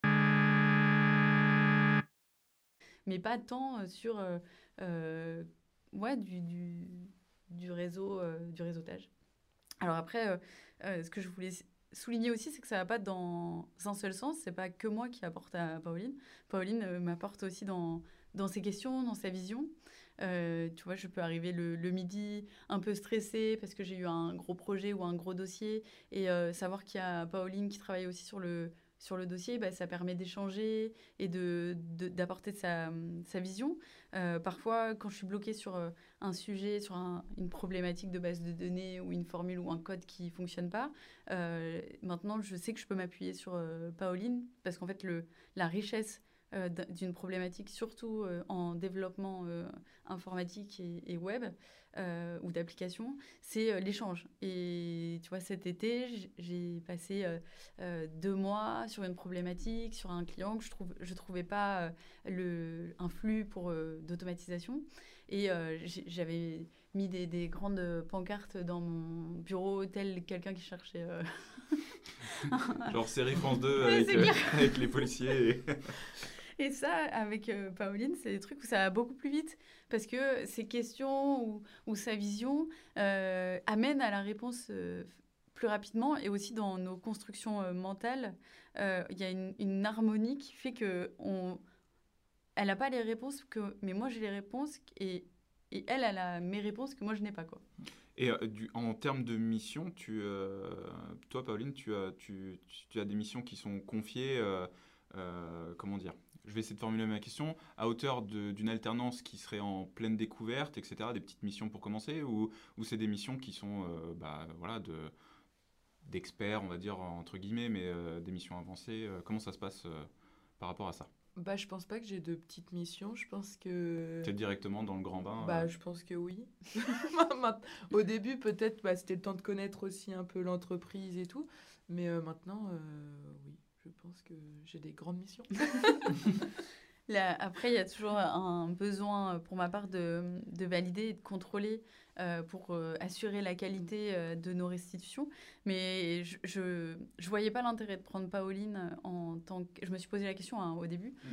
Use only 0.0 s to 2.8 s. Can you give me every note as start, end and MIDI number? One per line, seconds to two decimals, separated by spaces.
0.04 2.00 50
0.04 2.00 56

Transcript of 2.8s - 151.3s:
mais pas tant sur du, du, réseau, euh, du réseautage. Alors après, euh, euh, ce que je voulais souligner aussi, c'est que ça va pas dans un seul sens. C'est pas que moi qui apporte à Pauline. Pauline m'apporte aussi dans, dans ses questions, dans sa vision. Tu vois, je peux arriver le, midi un peu stressée parce que j'ai eu un gros projet ou un gros dossier et savoir qu'il y a Pauline qui travaille aussi sur le sur le dossier, bah, ça permet d'échanger et de, de- d'apporter sa, sa vision. Euh, parfois, quand je suis bloquée sur euh, un sujet, sur un- une problématique de base de données ou une formule ou un code qui ne fonctionne pas, euh, maintenant, je sais que je peux m'appuyer sur euh, Pauline parce qu'en fait, le, la richesse euh, d'une problématique, surtout euh, en développement euh, informatique et, et web ou d'application, c'est l'échange. Et tu vois, cet été, j'ai passé deux mois sur une problématique, sur un client que je trouve, je trouvais pas le, un flux pour d'automatisation. Et j'avais mis des, des grandes pancartes dans mon bureau, tel quelqu'un qui cherchait. Genre série France 2 Ouais, avec, euh, avec les policiers. et- Et ça, avec euh, Pauline, c'est des trucs où ça va beaucoup plus vite. Parce que ces questions ou, sa vision euh, amènent à la réponse euh, plus rapidement. Et aussi dans nos constructions mentales, il y a une, harmonie qui fait que on... elle n'a pas les réponses, que... mais moi j'ai les réponses. Et, et elle, elle a mes réponses que moi je n'ai pas. Quoi. Et en termes de mission, toi, Pauline, tu as, des missions qui sont confiées, comment dire Je vais essayer de formuler ma question, à hauteur d'une alternance qui serait en pleine découverte, etc., des petites missions pour commencer, ou, ou c'est des missions qui sont euh, bah, voilà, de d'experts, on va dire, entre guillemets, mais euh, des missions avancées. euh, comment ça se passe par rapport à ça? Bah, je pense pas que j'ai de petites missions. Je pense que. Tu es directement dans le grand bain Bah, je pense que oui. Au début, peut-être, bah, c'était le temps de connaître aussi un peu l'entreprise et tout. Mais maintenant, oui, je pense que j'ai des grandes missions. Là, après, il y a toujours un besoin, euh, pour ma part, de, de valider et de contrôler euh, pour euh, assurer la qualité euh, de nos restitutions. Mais je je, je voyais pas l'intérêt de prendre Pauline en tant que... Je me suis posé la question hein, au début,